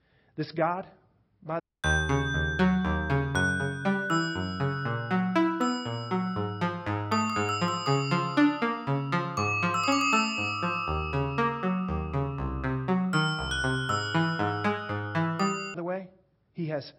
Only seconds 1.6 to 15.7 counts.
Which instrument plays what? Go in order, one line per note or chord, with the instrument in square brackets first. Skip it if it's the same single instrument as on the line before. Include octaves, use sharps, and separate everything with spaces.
[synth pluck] D#2 [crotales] G6
[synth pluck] C#3
D#2
F#3
D#2
C#3
[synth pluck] F#2 [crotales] F#6
[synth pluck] C#3
G3
[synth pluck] E3 [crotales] E6
[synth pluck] F#2
C#3
A#2
F#3
E4
[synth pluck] B3 [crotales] E6
[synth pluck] A#2
F#3
G#2
F3
G#2
[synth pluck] A3 [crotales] D#6
[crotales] D#6
[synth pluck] G#2
[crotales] E6
[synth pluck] F3
[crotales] E6
[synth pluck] C#3 [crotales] D#6
[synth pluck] F3
D4
A#3
C#3
F3
[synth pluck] G#2 [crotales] D6
[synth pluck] F3
[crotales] E6
D#6
[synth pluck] C#4 [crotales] D6
[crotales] D#6
[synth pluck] A3 [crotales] E6
[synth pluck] G#2
F3
D#2
C#3
A#3
F#3
D#2
C#3
C2
C3
F#3
[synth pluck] D#3 [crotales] F6
[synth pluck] C2
[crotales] F#6
[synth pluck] C3
[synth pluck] G#2 [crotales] E6
[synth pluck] E3
G#2
G#3
G#2
E3
[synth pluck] G3 [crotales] D#6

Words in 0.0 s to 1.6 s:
This God, by